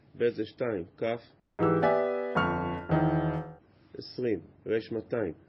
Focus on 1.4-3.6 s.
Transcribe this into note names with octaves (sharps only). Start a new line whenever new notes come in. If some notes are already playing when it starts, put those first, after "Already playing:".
G#2 E3 G4 E6
B3 G4 D5 E5 G#5
G1 F2 C#6 F6
E1 D#3 E4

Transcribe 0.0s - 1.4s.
ב' זה שתיים, כ'